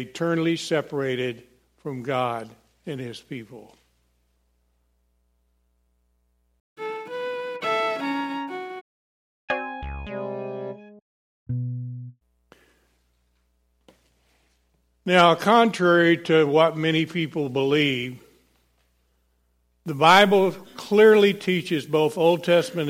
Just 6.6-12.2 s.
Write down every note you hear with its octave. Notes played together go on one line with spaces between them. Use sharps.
A4
B4
A4 E5
C#4 A#5
F#4
C4 F#4 C5 D5 G#5
C#2
C3 G3 G#3
B2